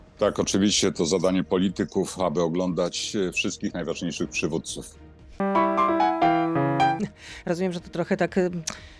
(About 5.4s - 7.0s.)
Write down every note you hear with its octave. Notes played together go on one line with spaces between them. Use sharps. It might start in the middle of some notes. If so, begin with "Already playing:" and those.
Already playing: G3
E4 B5 C#6
C6 D6
E4
F#5 G#5
E3 F5 G5
C#3
G5